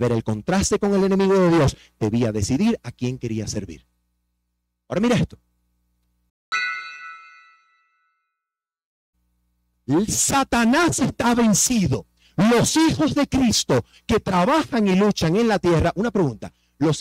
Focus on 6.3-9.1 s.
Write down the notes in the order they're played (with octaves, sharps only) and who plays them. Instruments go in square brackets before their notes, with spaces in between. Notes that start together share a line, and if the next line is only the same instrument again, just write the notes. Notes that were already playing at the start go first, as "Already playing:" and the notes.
[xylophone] E6 F#6 B6 C7 D#7 E7